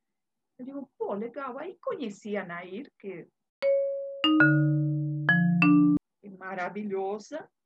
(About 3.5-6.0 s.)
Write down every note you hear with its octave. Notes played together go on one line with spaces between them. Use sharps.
C#5
D#4
D3
F3
D4